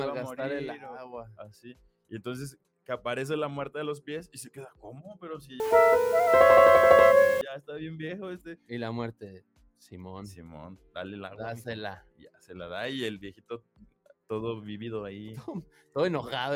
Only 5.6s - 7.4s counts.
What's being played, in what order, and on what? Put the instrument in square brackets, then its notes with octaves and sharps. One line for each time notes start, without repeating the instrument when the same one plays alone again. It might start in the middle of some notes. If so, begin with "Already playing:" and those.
Already playing: [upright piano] A4
[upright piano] A#4 [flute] E5
[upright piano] B4
[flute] E5
F5
E5
[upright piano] C5
C#5
C5
C#5
C5
C#5
C5
C#5
C5
[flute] C#5